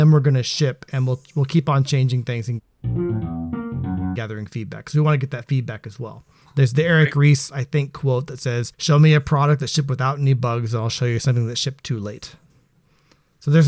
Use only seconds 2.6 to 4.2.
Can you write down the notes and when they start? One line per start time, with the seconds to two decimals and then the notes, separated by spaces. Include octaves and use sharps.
2.84 A#1
2.96 F3
3.09 A2
3.22 E2
3.53 A#3
3.72 F1
3.84 F#2
3.97 F#2